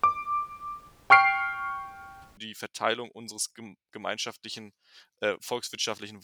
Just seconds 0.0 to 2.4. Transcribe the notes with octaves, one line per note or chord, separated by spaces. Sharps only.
D6
G5 C#6 F6 C7 D7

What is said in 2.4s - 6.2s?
die Verteilung unseres gem gemeinschaftlichen äh, volkswirtschaftlichen